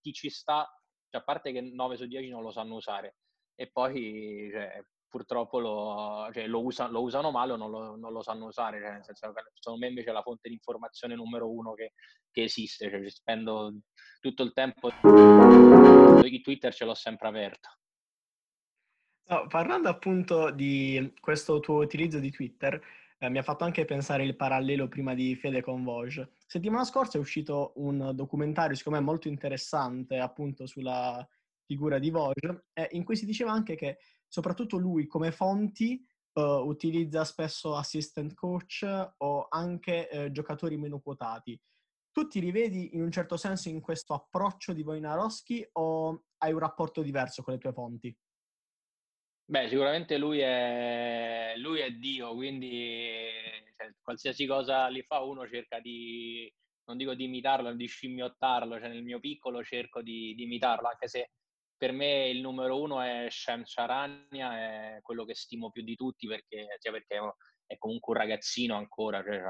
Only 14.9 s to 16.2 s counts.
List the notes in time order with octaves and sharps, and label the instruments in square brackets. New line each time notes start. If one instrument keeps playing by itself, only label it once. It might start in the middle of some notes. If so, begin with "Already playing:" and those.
[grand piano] G#3 D#4 G#4
B3 F#4 A#4
F#3 C#4 G#4 B4
E3 G#3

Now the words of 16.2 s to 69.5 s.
di Twitter, ce l'ho sempre aperto. No, parlando appunto di questo tuo utilizzo di Twitter, eh, mi ha fatto anche pensare il parallelo prima di Fede con Vogue. Settimana scorsa è uscito un documentario, secondo me molto interessante, appunto sulla figura di Vogue, eh, in cui si diceva anche che soprattutto lui come fonti uh, utilizza spesso assistant coach o anche uh, giocatori meno quotati. Tu ti rivedi in un certo senso in questo approccio di Wojnarowski o hai un rapporto diverso con le tue fonti? Beh, sicuramente lui è, lui è Dio, quindi cioè, qualsiasi cosa li fa uno cerca di, non dico di imitarlo, di scimmiottarlo, cioè nel mio piccolo cerco di, di imitarlo, anche se per me il numero uno è Shem Charania, è quello che stimo più di tutti perché, sia perché è comunque un ragazzino ancora, cioè